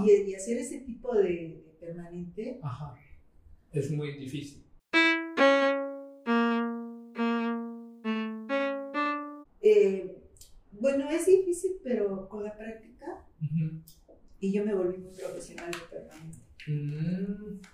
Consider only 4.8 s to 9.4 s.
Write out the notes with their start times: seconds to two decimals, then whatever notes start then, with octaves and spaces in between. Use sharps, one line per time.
4.93 E4
5.38 C#4
6.27 A#3
7.16 A#3
8.05 A3
8.49 C#4
8.94 D4